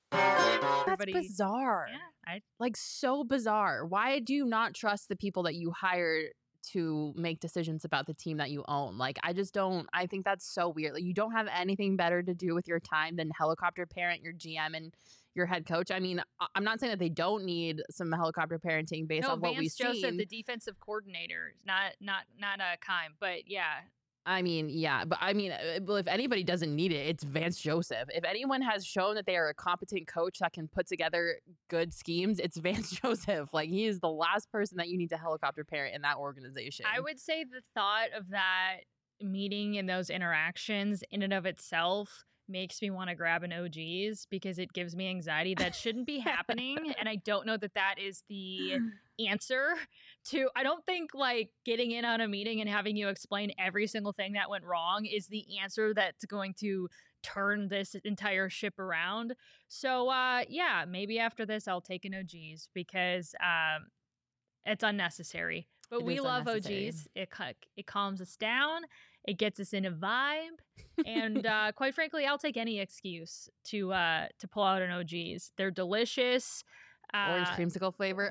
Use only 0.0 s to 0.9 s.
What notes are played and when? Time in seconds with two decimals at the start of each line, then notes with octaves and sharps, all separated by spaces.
0.12 C3 F#3 G3
0.36 A2 F4 C5
0.61 C#3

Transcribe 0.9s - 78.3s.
everybody. that's bizarre. yeah, I Like so bizarre. Why do you not trust the people that you hire to make decisions about the team that you own? Like I just don't. I think that's so weird. Like you don't have anything better to do with your time than helicopter parent your GM and your head coach. I mean, I'm not saying that they don't need some helicopter parenting based no on what we've Vance Joseph, seen. the defensive coordinator, not not not a Keim, but yeah, I mean, yeah, but I mean, uh, well, if anybody doesn't need it, it's Vance Joseph. If anyone has shown that they are a competent coach that can put together good schemes, it's Vance Joseph. Like he is the last person that you need to helicopter parent in that organization. I would say the thought of that meeting and those interactions in and of itself makes me want to grab an OG's because it gives me anxiety that shouldn't be happening and I don't know that that is the answer to I don't think like getting in on a meeting and having you explain every single thing that went wrong is the answer that's going to turn this entire ship around. So uh yeah, maybe after this I'll take an OG's because um it's unnecessary. But It we love. OGs. It it calms us down. It gets us in a vibe. and uh, quite frankly, I'll take any excuse to uh, to pull out an OGs. They're delicious. Orange Uh, creamsicle flavor.